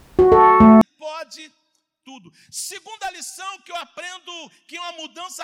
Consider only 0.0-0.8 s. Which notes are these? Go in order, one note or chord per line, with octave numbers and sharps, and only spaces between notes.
F#4
A4
A3